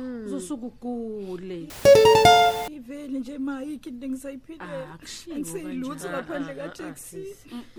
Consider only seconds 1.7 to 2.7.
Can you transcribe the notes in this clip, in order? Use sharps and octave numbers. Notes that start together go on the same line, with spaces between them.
C#5
A4
A#5
A5
F5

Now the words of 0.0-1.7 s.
uzosuka ugule.